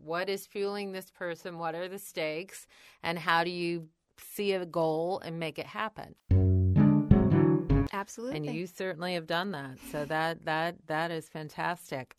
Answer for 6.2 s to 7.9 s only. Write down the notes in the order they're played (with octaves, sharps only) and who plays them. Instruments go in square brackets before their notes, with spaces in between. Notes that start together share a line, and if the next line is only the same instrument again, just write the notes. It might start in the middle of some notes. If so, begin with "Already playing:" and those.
[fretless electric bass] F#2
D3 G#3 C4 D4
G#2 C3 F#3 G#3
D3 E3 F#3
G1 C#3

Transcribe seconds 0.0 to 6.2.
What is fueling this person? What are the stakes? And how do you see a goal and make it happen?